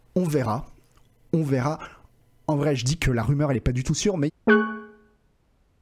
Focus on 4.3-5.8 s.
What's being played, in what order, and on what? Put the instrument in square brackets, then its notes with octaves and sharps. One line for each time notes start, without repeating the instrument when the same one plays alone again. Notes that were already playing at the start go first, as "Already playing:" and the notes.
[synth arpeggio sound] A3 G#4 C#6 F#6